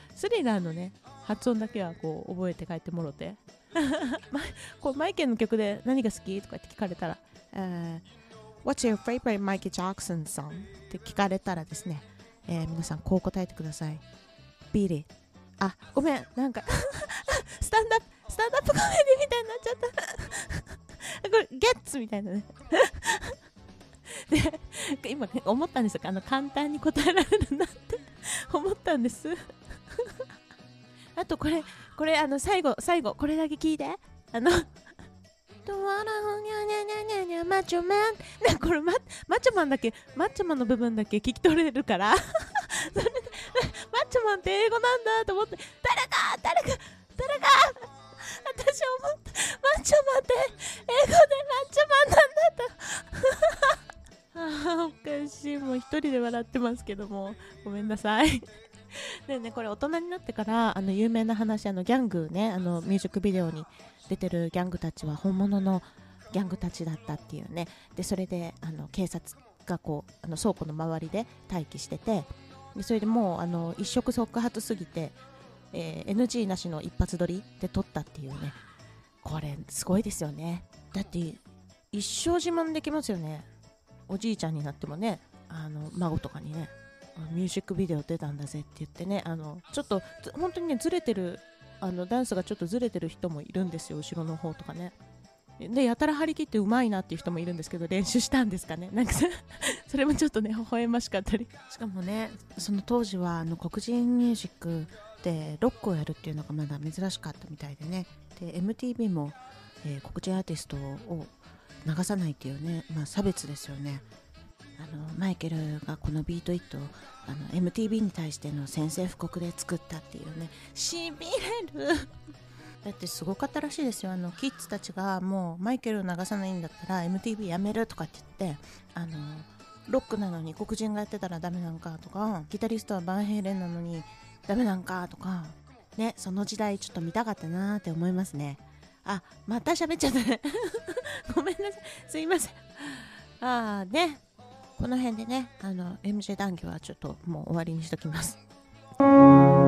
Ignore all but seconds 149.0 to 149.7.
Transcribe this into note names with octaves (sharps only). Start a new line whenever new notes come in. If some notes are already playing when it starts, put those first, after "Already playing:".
Already playing: C#4
F2 C#3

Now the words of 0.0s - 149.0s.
スリラーのね、発音だけはこう覚えて帰ってもろて。こうマイケルの曲で何が好きとかって聞かれたら、えー What's your favorite Michael Jackson song? って聞かれたらですね、えー、皆さんこう答えてください。Beat it. あ、ごめん、なんかスタンダップ、スタンダップコメディみたいになっちゃったこれ、ゲッツみたいなねで、今、ね思ったんですよ。あの、簡単に答えられるなって思ったんですあと、これ、これ、あの、最後、最後、これだけ聞いて。あのとわらほにゃにゃにゃにゃにゃマッチョマン。ね、これママッチョマンだけ、マッチョマンの部分だけ聞き取れるから、マッチョマンって英語なんだと思って、誰か誰か誰か私思った。マッチョマンって英語でマッチョマンなんだと。あ、 おかしい。もう一人で笑ってますけどもごめんなさいでねこれ大人になってからあの有名な話あのギャングねあのミュージックビデオに出てるギャングたちは本物のギャングたちだったっていうねでそれであの警察がこうあの倉庫の周りで待機しててでそれでもうあの一触即発すぎて、えー NG なしの一発撮りで撮ったっていうね。これすごいですよね。だって一生自慢できますよね。おじいちゃんになってもねあの孫とかにねミュージックビデオ出たんだぜって言ってねあのちょっと本当にねずれてるあのダンスがちょっとずれてる人もいるんですよ後ろの方とかね。でやたら張り切ってうまいなっていう人もいるんですけど練習したんですかね。なんかそそれもちょっとね微笑ましかったり。しかもねその当時はあの黒人ミュージックでロックをやるっていうのがまだ珍しかったみたいでね。で MTV も、えー黒人アーティストを流さないっていうね、まあ、差別ですよね。あのマイケルがこのビートイットを あの MTV に対しての宣戦布告で作ったっていうね。しびれる。だってすごかったらしいですよ。あのキッズたちがもうマイケルを流さないんだったら MTV やめるとかって言って あのロックなのに黒人がやってたらダメなんかとかギタリストはバンヘイレンなのにダメなんかとかねその時代ちょっと見たかったなーって思いますね。あまた喋っちゃったね。ごめんなさい。すいません。ああね。この辺でねあの MJ 談義はちょっともう終わりにしときます。